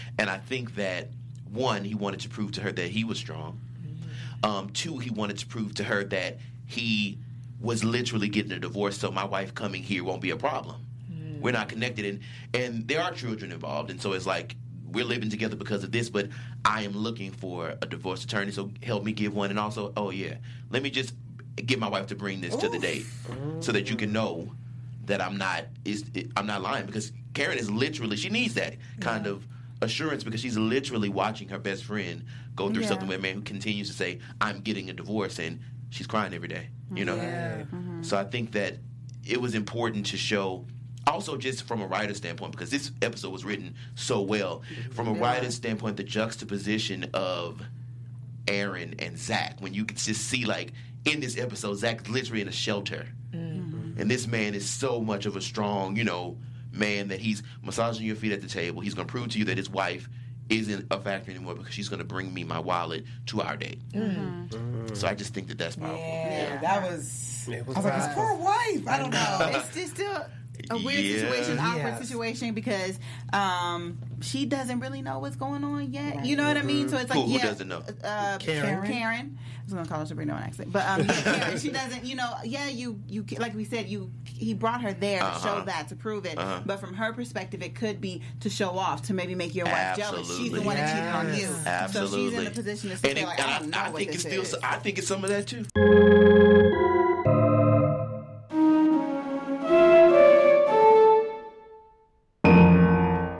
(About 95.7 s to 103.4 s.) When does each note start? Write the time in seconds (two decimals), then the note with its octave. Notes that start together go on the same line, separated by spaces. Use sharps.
95.76 F#2 G#3 G#4 C5 G#6
96.72 F4 F#4 B5
97.25 A2 D3 C5 D#5 E5
98.53 D#4
98.95 C#4
99.65 F4 E5
100.10 C#5 D5
100.68 A4
102.44 A1 F2 A#4 D#7